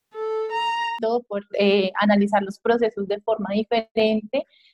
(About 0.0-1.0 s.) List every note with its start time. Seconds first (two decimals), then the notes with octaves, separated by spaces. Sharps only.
0.14 A4
0.52 A#5